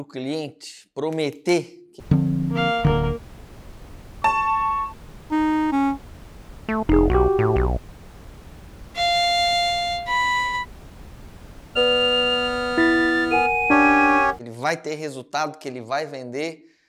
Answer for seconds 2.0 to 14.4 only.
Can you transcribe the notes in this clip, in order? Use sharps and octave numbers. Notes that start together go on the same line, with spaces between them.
D3 F3 C4
A#3 F5
D1 B1 D3 A#3 A#4
A5 C#6
D#4
C#4
A3
F1 D#4 G#4
B1 F#4 G4
A2
B1
F5
B5
B3 B4 D5 F6 F7
E4 A6 B6
A#4 F#5 G#5 D#7
C#4 D4 G4 C#5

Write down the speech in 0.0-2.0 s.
cliente? Prometer que